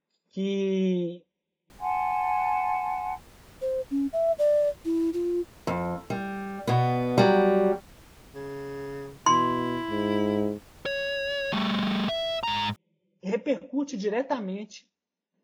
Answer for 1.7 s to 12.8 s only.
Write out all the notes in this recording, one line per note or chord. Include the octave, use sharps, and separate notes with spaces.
F#5 G#5 A5 C6
C5
C#4
E5
D5
E4
F4
F2
G3
B2 B3
F#3 G3
C#3
B2 E4 C6
G#2
C#5
G3 A3
E5
G#2 A#5